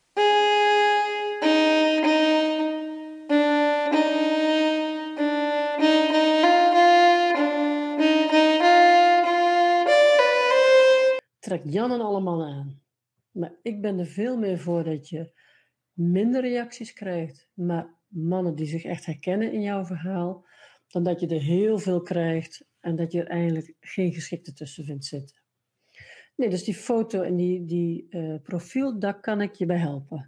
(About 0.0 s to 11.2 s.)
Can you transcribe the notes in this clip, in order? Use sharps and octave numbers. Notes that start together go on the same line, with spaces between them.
G#4
D#4
D#4
D4
D#4
D4
D#4
D#4
F4
F4
D4
D#4
D#4
F4
F4
D5
B4
C5